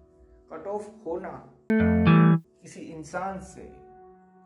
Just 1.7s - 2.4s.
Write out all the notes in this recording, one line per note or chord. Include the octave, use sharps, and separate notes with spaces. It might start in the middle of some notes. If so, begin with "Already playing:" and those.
Already playing: A3
F2
E3 G3